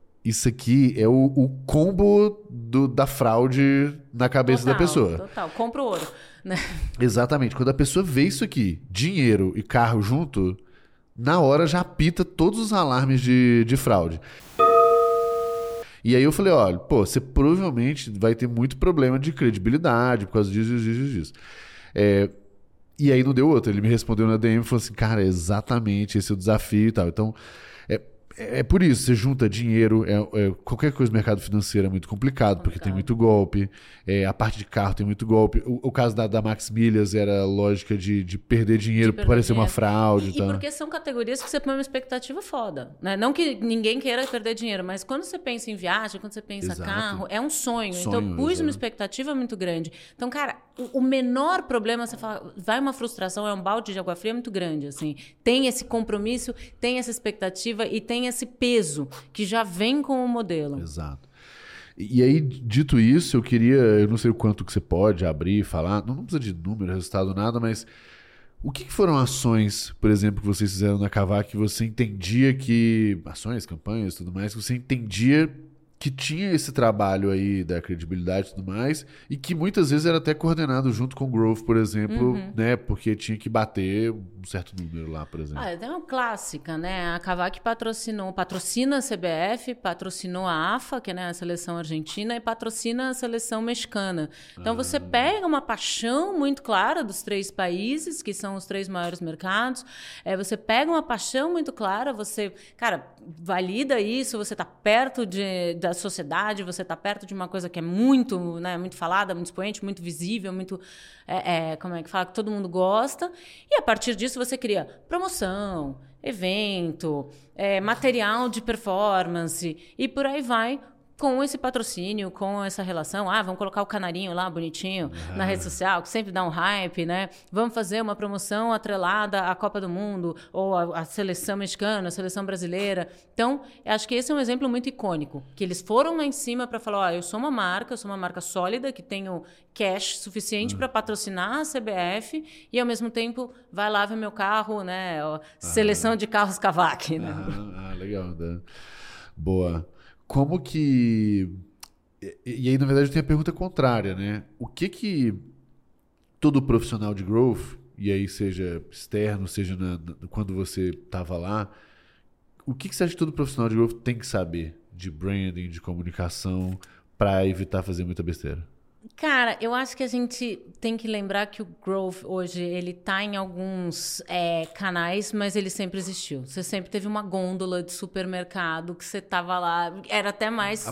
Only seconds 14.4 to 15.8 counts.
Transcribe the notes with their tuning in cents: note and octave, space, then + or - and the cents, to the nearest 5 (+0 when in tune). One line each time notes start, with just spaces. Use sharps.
A#4 +0 E5 +40 D#6 +0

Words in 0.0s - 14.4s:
isso aqui é o, o combo do, da fraude na cabeça total, da pessoa. Total, compra o ouro. Né? Exatamente. Quando a pessoa vê isso aqui, dinheiro e carro junto, na hora já apita todos os alarmes de, de fraude.